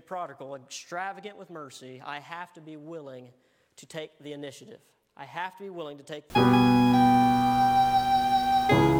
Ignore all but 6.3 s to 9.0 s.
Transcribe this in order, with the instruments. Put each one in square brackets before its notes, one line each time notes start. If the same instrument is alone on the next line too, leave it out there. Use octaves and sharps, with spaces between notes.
[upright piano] B2 G3 B3 G4 B4 [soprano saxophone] G#5
[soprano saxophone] G#5
G5
[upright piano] C#2 C#3 E3 [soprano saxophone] G#4